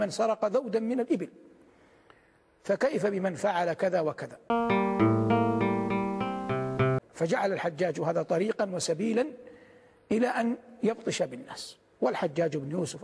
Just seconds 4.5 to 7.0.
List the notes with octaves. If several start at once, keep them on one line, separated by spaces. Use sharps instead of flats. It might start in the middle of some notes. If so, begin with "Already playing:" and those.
Already playing: A#3
G3
A2
A#3
G3
G3
C4
C3
C3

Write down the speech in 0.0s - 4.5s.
من سرق ذودا من الإبل. فكيف بمن فعل كذا وكذا؟